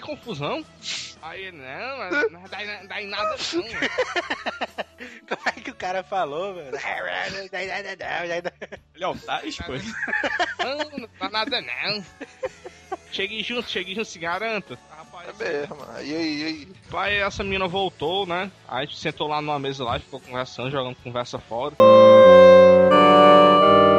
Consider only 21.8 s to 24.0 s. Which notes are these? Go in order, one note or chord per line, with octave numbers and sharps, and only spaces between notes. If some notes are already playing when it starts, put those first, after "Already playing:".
Already playing: A2 G3 C5
F#2 F#3
G2 D3 F#3 D5
G2 D#3 G3